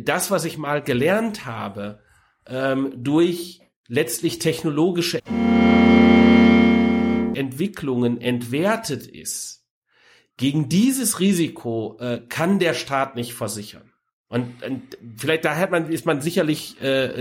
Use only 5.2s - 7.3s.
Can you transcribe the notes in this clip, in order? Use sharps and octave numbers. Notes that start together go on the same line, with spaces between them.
F2 G3 A#3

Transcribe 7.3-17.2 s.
Entwicklungen entwertet ist, gegen dieses Risiko äh, kann der Staat nicht versichern. Und, und vielleicht da hat man, ist man sicherlich äh,